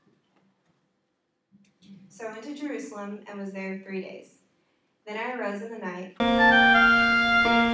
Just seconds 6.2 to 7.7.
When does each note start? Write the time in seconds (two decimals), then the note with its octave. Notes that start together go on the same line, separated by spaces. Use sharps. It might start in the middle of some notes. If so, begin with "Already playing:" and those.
Already playing: A#3 C4
6.39 A5
6.51 G5
6.75 F5
7.45 A#3